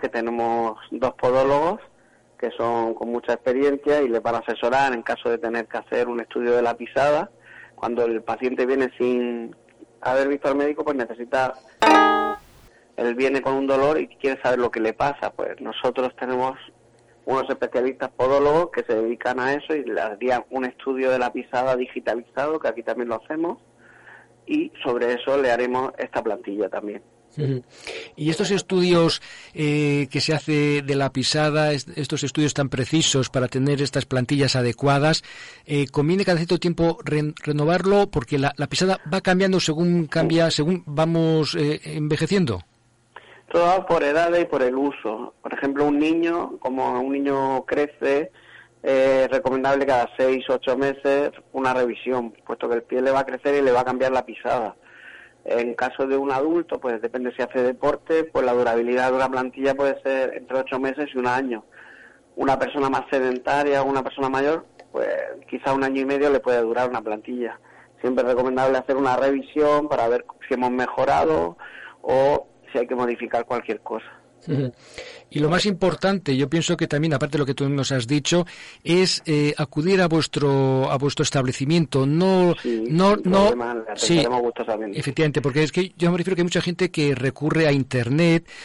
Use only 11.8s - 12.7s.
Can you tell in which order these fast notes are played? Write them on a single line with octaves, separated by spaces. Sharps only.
A3 D#4 G4 G#4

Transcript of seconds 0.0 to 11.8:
que tenemos dos podólogos que son con mucha experiencia y le van a asesorar en caso de tener que hacer un estudio de la pisada. Cuando el paciente viene sin haber visto al médico, pues necesita,